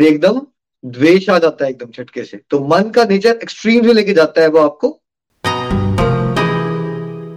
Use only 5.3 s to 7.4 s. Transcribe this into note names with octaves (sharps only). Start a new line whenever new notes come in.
B2 D#5 A#5
G2 G3
C3 D#3 F3 A3 A#4
E3 E4 G4 G#4 D#5 B5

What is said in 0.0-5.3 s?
एकदम द्वेष आ जाता है एकदम झटके से। तो मन का नेचर एक्सट्रीम से लेके जाता है वो आपको।